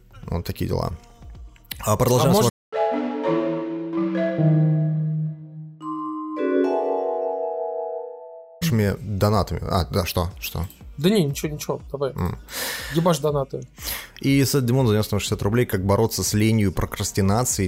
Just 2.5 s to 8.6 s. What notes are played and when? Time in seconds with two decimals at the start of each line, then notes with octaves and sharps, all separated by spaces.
2.73 A4 C5 D5 E5 G#5
2.92 B3 D4 A4
3.24 E3 E4 F4 C#5 A#5
3.93 F#3 E4
4.15 C5 E5
4.38 D#3
5.81 D#4 C6 D6
6.37 C#4 F#4 G#4 A4 B4 D5
6.64 A#4 B4 E5 F#5 G#5 A5